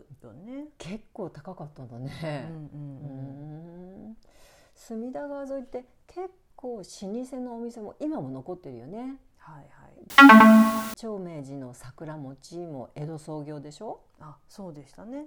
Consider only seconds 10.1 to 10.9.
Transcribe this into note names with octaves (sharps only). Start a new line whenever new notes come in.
C#4
A3
A3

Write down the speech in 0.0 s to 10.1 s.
よね。結構高かったんだうんね、うん。隅田川沿いって結構老舗のお店も今も残ってるよね。はいはい。